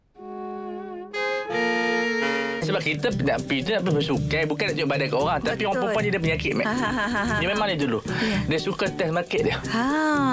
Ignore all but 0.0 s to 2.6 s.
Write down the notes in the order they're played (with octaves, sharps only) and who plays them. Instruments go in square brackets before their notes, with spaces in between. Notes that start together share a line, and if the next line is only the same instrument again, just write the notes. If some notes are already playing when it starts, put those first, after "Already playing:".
[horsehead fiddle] G#3 F#4
[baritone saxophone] G#4 [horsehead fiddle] C5 G#5
[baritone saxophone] F3 [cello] A#3 A#4 [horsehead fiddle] A4
[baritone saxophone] C#3